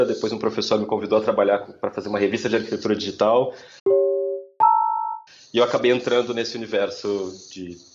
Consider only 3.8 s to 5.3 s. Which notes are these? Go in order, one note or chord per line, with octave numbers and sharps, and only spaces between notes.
G4 C#5
A5 A#5 E6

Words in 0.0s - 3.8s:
Depois, um professor me convidou a trabalhar para fazer uma revista de arquitetura digital.